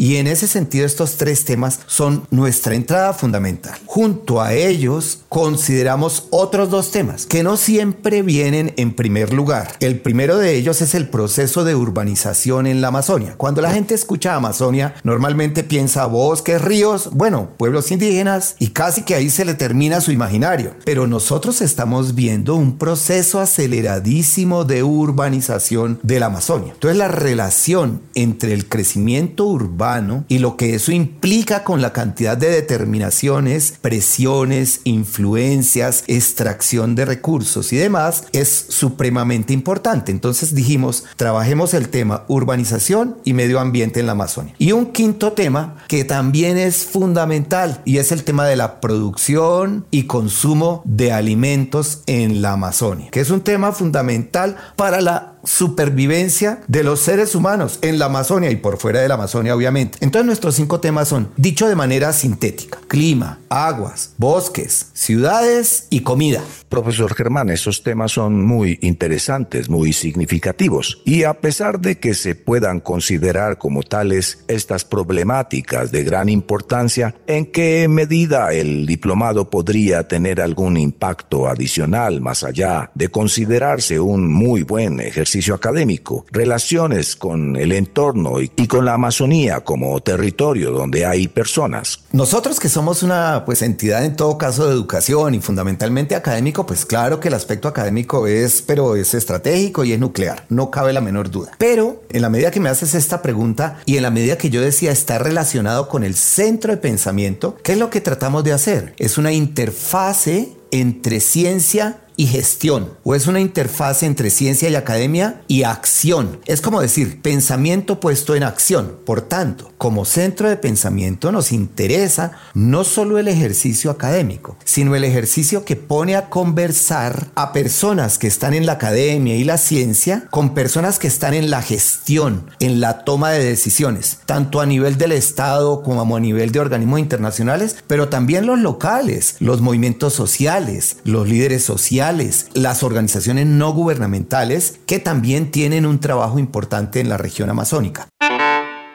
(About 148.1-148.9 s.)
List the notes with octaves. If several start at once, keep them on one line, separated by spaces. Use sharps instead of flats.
D4
B2
D3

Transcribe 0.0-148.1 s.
Y en ese sentido estos tres temas son nuestra entrada fundamental. Junto a ellos consideramos otros dos temas que no siempre vienen en primer lugar. El primero de ellos es el proceso de urbanización en la Amazonia. Cuando la gente escucha Amazonia, normalmente piensa bosques, ríos, bueno, pueblos indígenas y casi que ahí se le termina su imaginario. Pero nosotros estamos viendo un proceso aceleradísimo de urbanización de la Amazonia. Entonces la relación entre el crecimiento urbano y lo que eso implica con la cantidad de determinaciones, presiones, influencias, extracción de recursos y demás es supremamente importante. Entonces dijimos, trabajemos el tema urbanización y medio ambiente en la Amazonia. Y un quinto tema que también es fundamental y es el tema de la producción y consumo de alimentos en la Amazonia, que es un tema fundamental para la supervivencia de los seres humanos en la Amazonia y por fuera de la Amazonia, obviamente. Entonces nuestros cinco temas son, dicho de manera sintética, clima, aguas, bosques, ciudades y comida. Profesor Germán, esos temas son muy interesantes, muy significativos. Y a pesar de que se puedan considerar como tales estas problemáticas de gran importancia, ¿en qué medida el diplomado podría tener algún impacto adicional más allá de considerarse un muy buen ejercicio? Académico, relaciones con el entorno y, y, con la Amazonía como territorio donde hay personas. Nosotros que somos una pues entidad en todo caso de educación y fundamentalmente académico, pues claro que el aspecto académico es, pero es estratégico y es nuclear, no cabe la menor duda. Pero en la medida que me haces esta pregunta y en la medida que yo decía está relacionado con el centro de pensamiento, ¿qué es lo que tratamos de hacer? Es una interfase entre ciencia y gestión, o es una interfaz entre ciencia y academia y acción. Es como decir, pensamiento puesto en acción. Por tanto, como centro de pensamiento nos interesa no solo el ejercicio académico, sino el ejercicio que pone a conversar a personas que están en la academia y la ciencia con personas que están en la gestión, en la toma de decisiones, tanto a nivel del Estado como a nivel de organismos internacionales, pero también los locales, los movimientos sociales, los líderes sociales, las organizaciones no gubernamentales que también tienen un trabajo importante en la región amazónica.